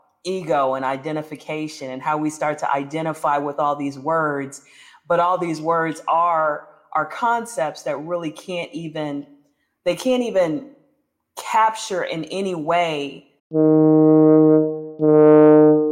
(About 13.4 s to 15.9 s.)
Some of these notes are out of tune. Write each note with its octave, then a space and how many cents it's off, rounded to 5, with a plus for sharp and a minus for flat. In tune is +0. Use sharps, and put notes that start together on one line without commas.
D#3 +0
D#3 -35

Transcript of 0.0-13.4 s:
ego and identification and how we start to identify with all these words. But all these words are are concepts that really can't even they can't even capture in any way